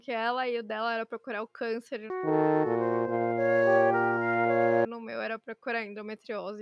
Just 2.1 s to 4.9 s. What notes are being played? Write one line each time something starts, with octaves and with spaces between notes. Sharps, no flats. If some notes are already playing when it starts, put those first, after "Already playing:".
Already playing: F#4
D#3 A4
F#4
A#2
C5
A#2 F5
C#5
G4
A#4
F5
C#5